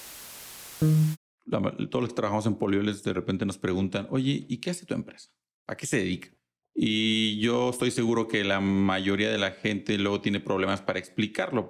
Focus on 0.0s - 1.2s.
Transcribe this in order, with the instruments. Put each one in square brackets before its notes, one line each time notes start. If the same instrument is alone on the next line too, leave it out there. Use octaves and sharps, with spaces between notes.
[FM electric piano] D#3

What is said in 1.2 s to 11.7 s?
todos los que trabajamos en polioles de repente nos preguntan, oye, ¿y qué hace tu empresa? ¿A qué se dedica? Y yo estoy seguro que la mayoría de la gente luego tiene problemas para explicarlo